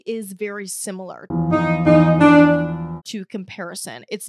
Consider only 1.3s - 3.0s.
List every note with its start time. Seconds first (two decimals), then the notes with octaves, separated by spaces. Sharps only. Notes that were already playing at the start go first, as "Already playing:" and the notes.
Already playing: E2 F3
1.50 E2 D#4
1.85 E2 D#4
2.18 E2 D4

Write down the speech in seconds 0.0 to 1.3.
is very similar